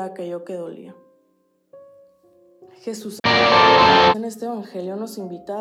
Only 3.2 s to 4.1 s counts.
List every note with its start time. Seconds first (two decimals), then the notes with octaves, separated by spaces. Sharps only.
3.25 A#2 F#3 A#4 D5
3.52 A4 C5
3.78 F#2 F#3 A4 C5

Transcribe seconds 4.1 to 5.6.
en este Evangelio nos invita